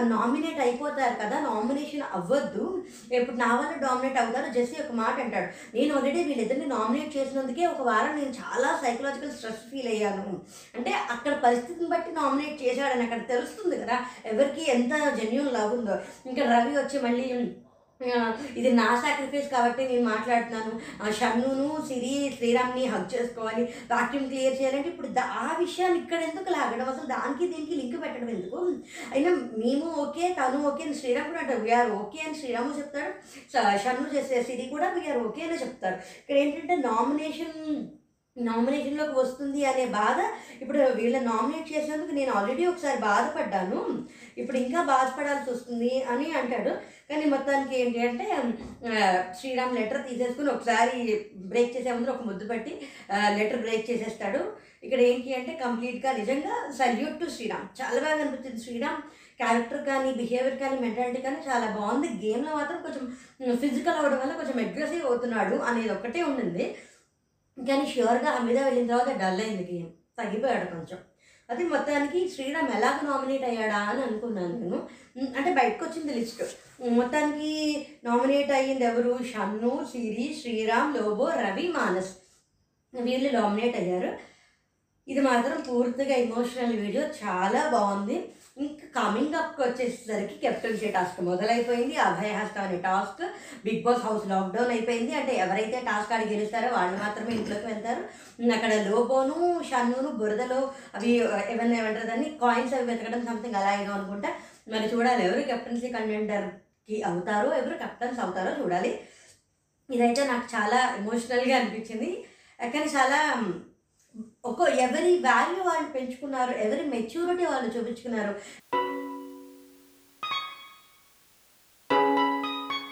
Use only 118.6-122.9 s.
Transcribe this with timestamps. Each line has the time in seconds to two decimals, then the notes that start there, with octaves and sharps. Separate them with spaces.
118.73 C#4 F#4 B4 B5
120.23 D#6
120.31 C#6
121.90 C#4 G#4 B4 B5
122.17 B5
122.44 D#6
122.70 C#6